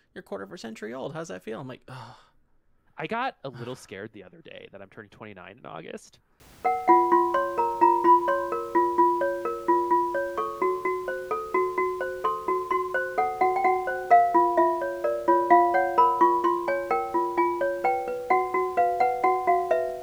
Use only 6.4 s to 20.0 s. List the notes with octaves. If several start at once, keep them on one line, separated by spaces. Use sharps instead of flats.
A#4 F#5
F4 F#5
F4 C6
C#5 C6
A#4 A#5
F4 A#5
F4 B5
C#5 C6
A#4
F4
F4
C#5
A#4
F4
F4
C#5
A4 C#6
F#4
F#4
C5
A4
F#4
F#4
C5
A4 C6
F#4
F#4 C6
C5
A4 F#5
F#4 F#5
G5
F#4 F#5
C5
A#4 F5
F4
F4 E5
C#5
A#4 D5
F4 C#5
F4 F5
C#5 F#5
A#4 B5
F4 C#6
F4 C6
C#5 G#5
A#4 G5
F4
F4 G#5
C#5
B4 G5
B4
F#4 F#5
F#4
B4 F5
B4 F#5
F#4 F#5
F#4 F5
B4 E5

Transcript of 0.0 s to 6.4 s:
you're quarter of a century old. How's that feel?" I'm like, "Oh, I got a little scared the other day that I'm turning 29 in August.